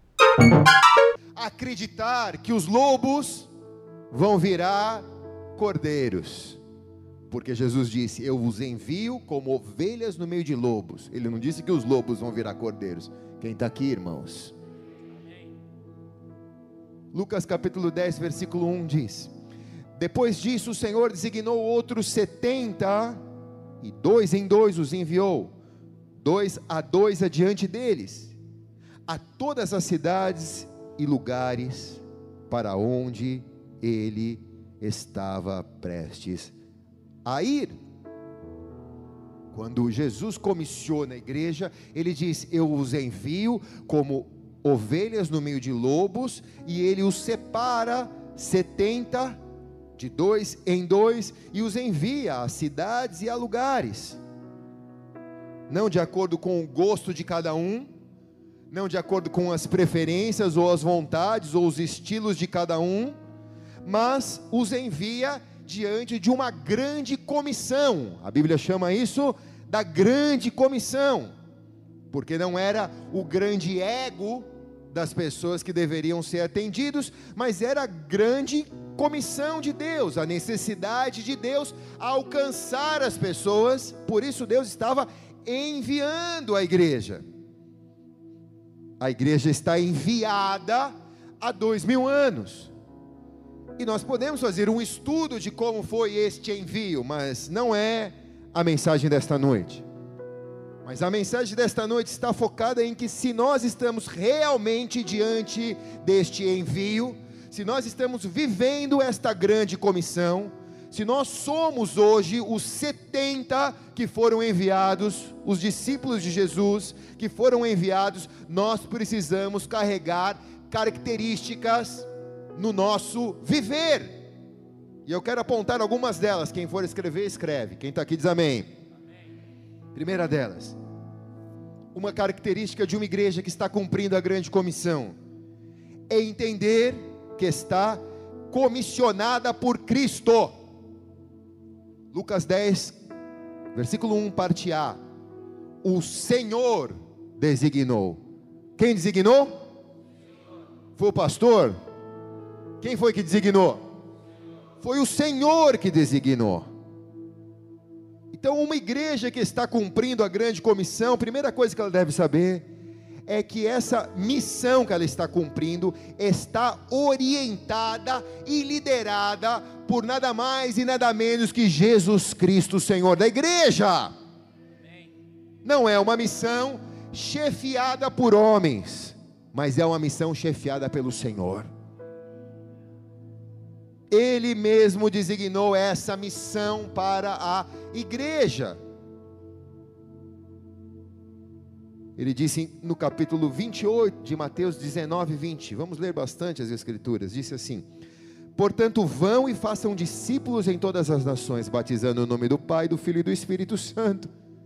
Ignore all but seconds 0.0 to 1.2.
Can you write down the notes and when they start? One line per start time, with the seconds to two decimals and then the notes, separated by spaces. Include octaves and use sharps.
0.19 A4 A#4 C5 D#6
0.38 E2 A#2 D#3 A#3 C#7
0.51 A2 D3 D#3 F3
0.66 G5 C6 F6 F#6 G#6
0.82 A#5 B5 D6 E6
0.97 A#4 C#5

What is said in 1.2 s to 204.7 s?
acreditar que os lobos vão virar cordeiros porque Jesus disse: Eu vos envio como ovelhas no meio de lobos. Ele não disse que os lobos vão virar cordeiros. Quem está aqui, irmãos? Lucas capítulo 10, versículo 1 diz: Depois disso, o Senhor designou outros setenta, e dois em dois os enviou, dois a dois adiante deles, a todas as cidades e lugares para onde ele estava prestes a ir. Quando Jesus comissiona a igreja, ele diz: Eu os envio como ovelhas no meio de lobos, e ele os separa setenta de dois em dois e os envia a cidades e a lugares, não de acordo com o gosto de cada um, não de acordo com as preferências ou as vontades ou os estilos de cada um, mas os envia diante de uma grande comissão. A Bíblia chama isso da grande comissão, porque não era o grande ego das pessoas que deveriam ser atendidos, mas era a grande comissão de Deus, a necessidade de Deus alcançar as pessoas, por isso Deus estava enviando a igreja. A igreja está enviada há dois mil anos. E nós podemos fazer um estudo de como foi este envio, mas não é a mensagem desta noite. Mas a mensagem desta noite está focada em que se nós estamos realmente diante deste envio, se nós estamos vivendo esta grande comissão, se nós somos hoje os 70 que foram enviados, os discípulos de Jesus que foram enviados, nós precisamos carregar características no nosso viver. E eu quero apontar algumas delas. Quem for escrever, escreve. Quem está aqui diz amém. amém. Primeira delas, uma característica de uma igreja que está cumprindo a grande comissão é entender que está comissionada por Cristo. Lucas 10, versículo 1, parte A. O Senhor designou. Quem designou? Foi o pastor? Quem foi que designou? Foi o Senhor que designou. Então, uma igreja que está cumprindo a grande comissão, a primeira coisa que ela deve saber é que essa missão que ela está cumprindo está orientada e liderada por nada mais e nada menos que Jesus Cristo, Senhor da igreja. Não é uma missão chefiada por homens, mas é uma missão chefiada pelo Senhor. Ele mesmo designou essa missão para a igreja. Ele disse no capítulo 28 de Mateus 19, 20. Vamos ler bastante as Escrituras. Disse assim: Portanto, vão e façam discípulos em todas as nações, batizando o nome do Pai, do Filho e do Espírito Santo,